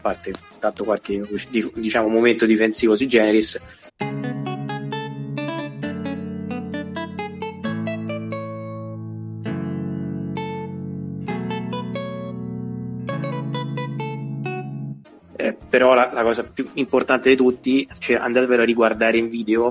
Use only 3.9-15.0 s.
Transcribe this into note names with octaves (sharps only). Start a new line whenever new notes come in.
D2 C#3 G#3 G#4
B3
F#4
G#4
A4
D4
E4
D4
F#2 D3 A3 D4
C#4
B3
D4
E4
G#4
A4
A2 E3 A3 C#5
E5
D5
C#5
F#2 C#3 E3 A3
A4
E2 B2 F#3 A3 G#4
A4
B4
C#5
C#2 C#3 E3 A3 C#5
C#5
B4
B4
B4
A4
F#4